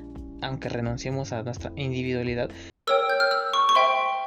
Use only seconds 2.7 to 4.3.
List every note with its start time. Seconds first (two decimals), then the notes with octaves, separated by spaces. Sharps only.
2.87 A#4 C#5 G5 E6
3.10 G6
3.20 F6
3.31 E6
3.53 C#6
3.69 C#6
3.75 C5 E5 G5 C6